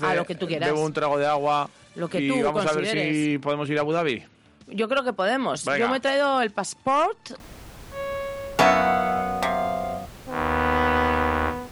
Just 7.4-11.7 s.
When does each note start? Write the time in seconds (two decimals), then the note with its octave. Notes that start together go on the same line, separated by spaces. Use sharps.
7.93 C#5
8.59 F#2 B3 C#4 D#4 E4 F5 F#5
9.42 C3 F5
10.29 D#2 B3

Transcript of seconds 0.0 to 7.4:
A lo que tú quieras. Bebo un trago de agua. Lo que y tú vamos a ver si podemos ir a Abu Dhabi. Yo creo que podemos. Venga. Yo me he traído el pasaporte